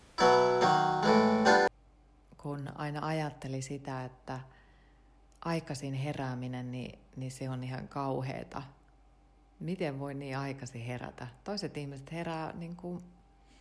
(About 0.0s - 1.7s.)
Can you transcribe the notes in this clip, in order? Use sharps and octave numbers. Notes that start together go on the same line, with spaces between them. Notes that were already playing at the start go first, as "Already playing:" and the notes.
B2 F#3 B3 E4
D#3 F#3 A#3
A2 E3 G#3
G3 B3 D4 F4